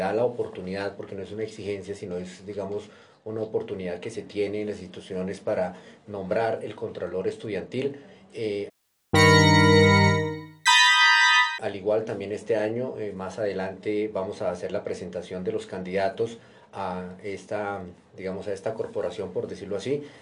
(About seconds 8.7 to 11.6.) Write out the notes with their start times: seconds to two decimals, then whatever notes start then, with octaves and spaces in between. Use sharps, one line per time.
9.13 G2 D#3 A#4 B5 A#6 C#7
10.66 A#5 B5 D#6 G6 A6 B6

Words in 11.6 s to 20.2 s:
al igual también este año, eh, más adelante, vamos a hacer la presentación de los candidatos a esta, digamos, a esta corporación, por decirlo así,